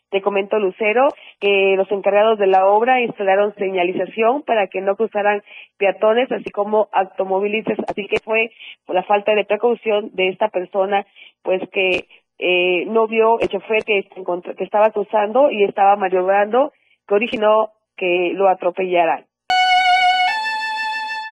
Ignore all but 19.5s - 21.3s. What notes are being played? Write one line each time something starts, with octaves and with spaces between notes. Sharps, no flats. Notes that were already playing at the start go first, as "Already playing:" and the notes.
Already playing: F#5
A5